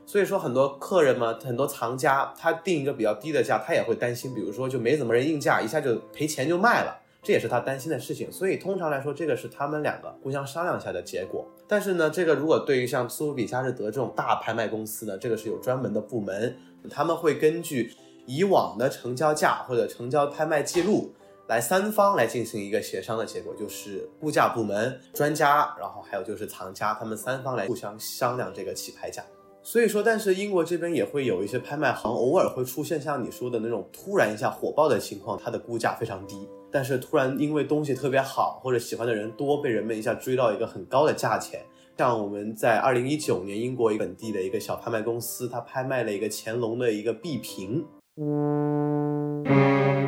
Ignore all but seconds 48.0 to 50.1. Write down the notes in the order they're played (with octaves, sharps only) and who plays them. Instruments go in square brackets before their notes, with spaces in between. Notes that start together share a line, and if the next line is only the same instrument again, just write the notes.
[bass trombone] D3
[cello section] C#3 G3